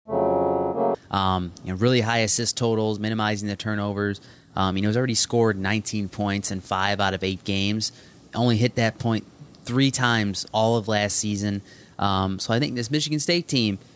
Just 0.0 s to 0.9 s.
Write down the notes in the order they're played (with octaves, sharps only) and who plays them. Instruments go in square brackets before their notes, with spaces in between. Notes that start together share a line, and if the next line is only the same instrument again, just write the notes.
[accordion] F2 C#3 F#3 A3
C#3 F#3 A3 A#3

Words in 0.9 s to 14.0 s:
Um, you know, really high assist totals, minimizing the turnovers. Um, you know, he's already scored 19 points in five out of eight games. Only hit that point three times all of last season. Um, so I think this Michigan State team,